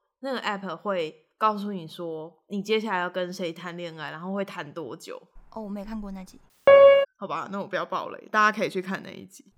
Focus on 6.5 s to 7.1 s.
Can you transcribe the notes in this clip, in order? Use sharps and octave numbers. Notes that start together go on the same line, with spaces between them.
C#5